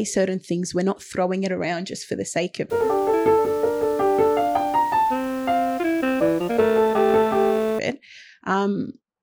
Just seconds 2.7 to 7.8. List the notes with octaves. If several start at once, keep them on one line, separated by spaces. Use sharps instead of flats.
A#4
C4 A4
D4 G4
A4
E4
A4
D4
A4
A#4
A4
G4
A4
F5
G5
A#5
A5
C4
F5
F4
E4
C4
E3 D5
F3
A#3
A3 A#4
A4
A3 G4
A4
G4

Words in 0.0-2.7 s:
certain things, we're not throwing it around just for the sake of